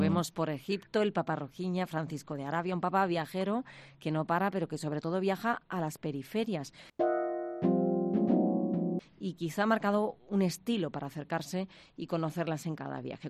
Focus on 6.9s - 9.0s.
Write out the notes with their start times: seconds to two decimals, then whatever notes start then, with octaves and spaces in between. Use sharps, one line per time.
6.99 F4 A#4 D#5 E5 F#5
7.62 F3 G3 C4 F4
8.14 G#3 A3 C#4 F4
8.27 F#3 B3 C#4 D#4 E4 F#4
8.74 F3